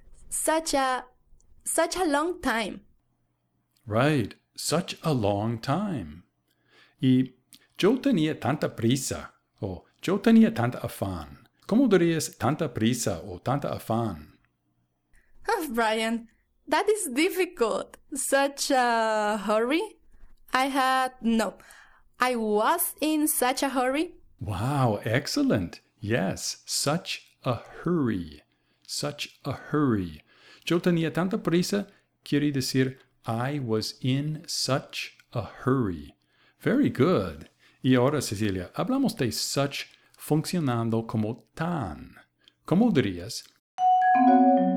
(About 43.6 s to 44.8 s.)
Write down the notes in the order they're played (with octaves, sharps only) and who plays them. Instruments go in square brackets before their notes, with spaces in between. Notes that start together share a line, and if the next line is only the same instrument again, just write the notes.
[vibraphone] F#5
[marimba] G#6
B3 C4 F5
F#4 C#5
F#3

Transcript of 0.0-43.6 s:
such a. such a long time. Right, such a long time. Y yo tenía tanta prisa o yo tenía tanta afán. ¿Cómo dirías tanta prisa o tanta afán? Oh, Brian, that is difficult. Such a hurry? I had. No. I was in such a hurry. Wow, excellent. Yes, such a hurry. Such a hurry. Yo tenía tanta prisa quiere decir I was in such a hurry. Very good. Y ahora, Cecilia, hablamos de such funcionando como tan. ¿Cómo dirías?